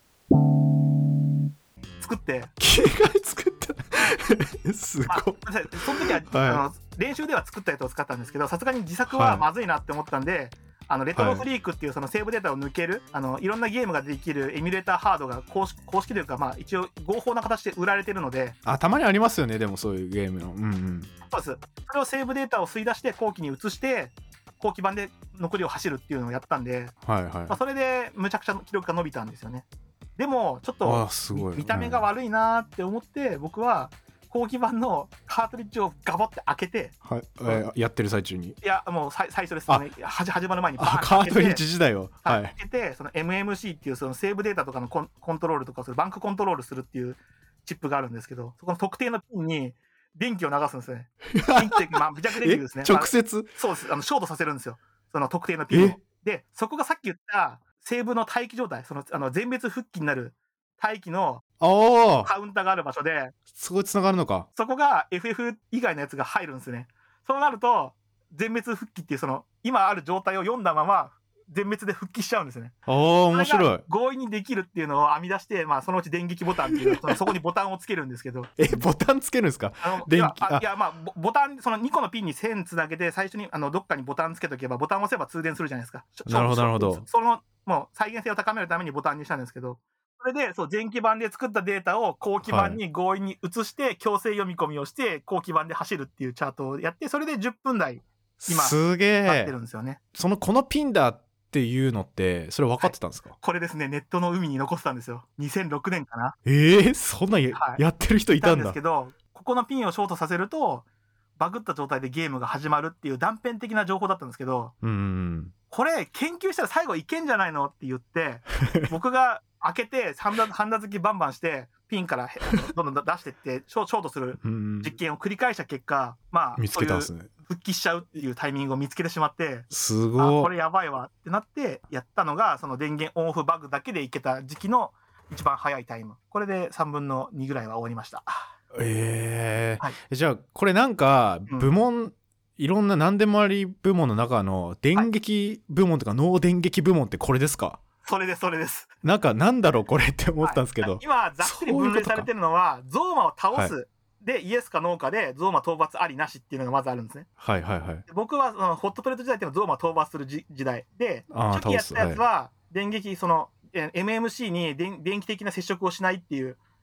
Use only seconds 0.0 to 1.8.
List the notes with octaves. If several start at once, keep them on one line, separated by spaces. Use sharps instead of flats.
D3 F#3 A3 C4